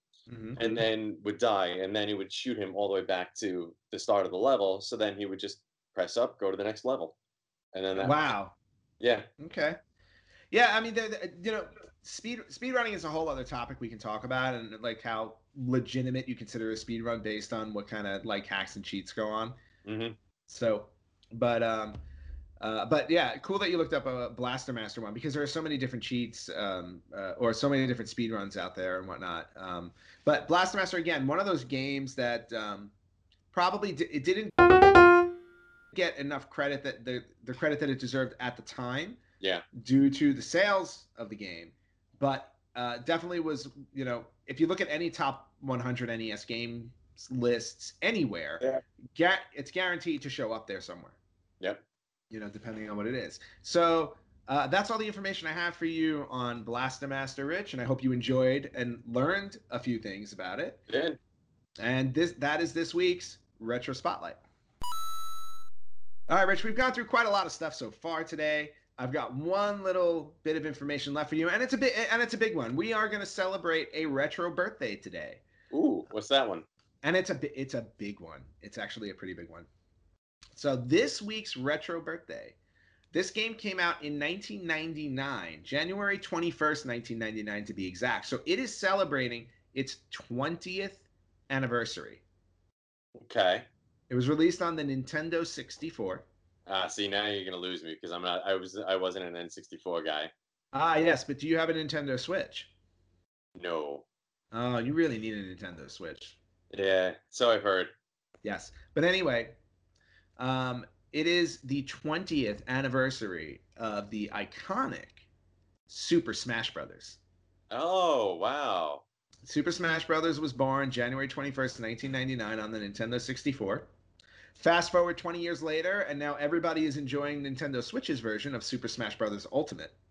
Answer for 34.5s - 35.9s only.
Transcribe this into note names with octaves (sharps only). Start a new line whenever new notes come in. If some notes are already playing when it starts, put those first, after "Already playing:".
F4
F#4
G4
F4